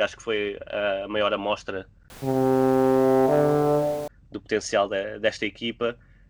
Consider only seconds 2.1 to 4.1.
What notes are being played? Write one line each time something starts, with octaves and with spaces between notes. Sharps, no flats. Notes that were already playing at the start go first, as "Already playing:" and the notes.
C3
D3